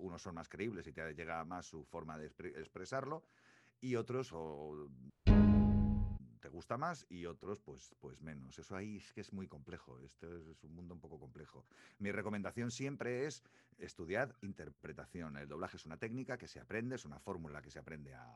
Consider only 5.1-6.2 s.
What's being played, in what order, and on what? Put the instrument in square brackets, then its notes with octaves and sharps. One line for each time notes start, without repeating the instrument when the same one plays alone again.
[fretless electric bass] D1 G1 G2 G#3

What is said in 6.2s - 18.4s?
te gusta más y otros pues, pues menos. Eso ahí es que es muy complejo, este es un mundo un poco complejo. Mi recomendación siempre es estudiar interpretación. El doblaje es una técnica que se aprende, es una fórmula que se aprende a